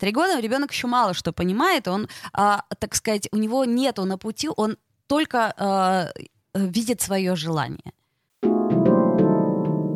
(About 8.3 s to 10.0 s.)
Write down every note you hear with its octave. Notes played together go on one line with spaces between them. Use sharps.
A3 B3 D#4 F4 F#4 G#4
C3 E3 F#3 G3 E4
F#3 A3 A#3 D4 G4 C5
D#3 F#3 G3 D#4 E4 A4
D#3